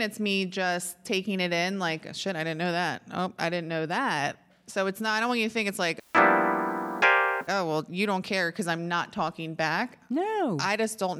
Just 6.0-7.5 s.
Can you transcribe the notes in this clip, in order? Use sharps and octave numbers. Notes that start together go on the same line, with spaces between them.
F3 G3 A#3 B3 D4 E4
G4 A#4 C5 D5 F5 G#5